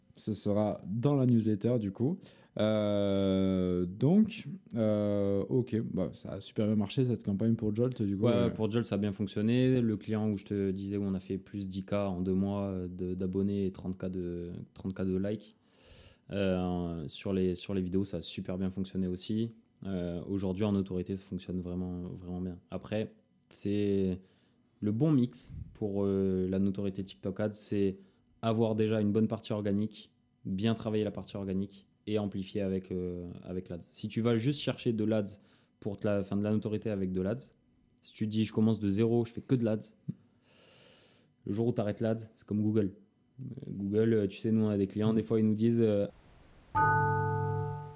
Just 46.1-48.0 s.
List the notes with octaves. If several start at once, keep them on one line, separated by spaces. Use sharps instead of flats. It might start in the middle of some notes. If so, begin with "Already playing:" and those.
D#1 G#2 D3 A5 D#6 F#6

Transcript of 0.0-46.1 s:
Ce sera dans la newsletter du coup. Euh, donc, euh, ok, bah, ça a super bien marché cette campagne pour Jolt du coup. Ouais, euh, pour Jolt, ça a bien fonctionné. Le client où je te disais où on a fait plus 10K en deux mois de- d'abonnés et 30K de, 30K de likes. Sur, les, sur les vidéos, ça a super bien fonctionné aussi. Aujourd'hui, en autorité, ça fonctionne vraiment, vraiment bien. Après, c'est le bon mix pour la notoriété TikTok Ads, c'est avoir déjà une bonne partie organique, bien travailler la partie organique et amplifier avec, euh, avec l'ADS. Si tu vas juste chercher de l'ADS pour te la, fin, de la notoriété avec de l'ADS, si tu dis je commence de zéro, je fais que de l'ADS, le jour où tu arrêtes l'ADS, c'est comme Google. Google, euh, tu sais, nous on a des clients, des fois ils nous disent euh,